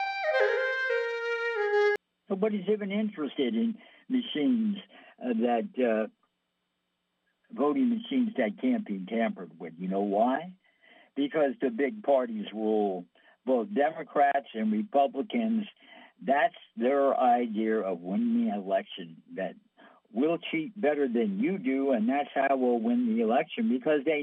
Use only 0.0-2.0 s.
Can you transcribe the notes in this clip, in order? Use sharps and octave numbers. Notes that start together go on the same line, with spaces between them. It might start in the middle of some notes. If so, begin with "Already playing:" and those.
Already playing: G5
D#5
C5
G#4
A#4
C5
A#4
G#4
G#4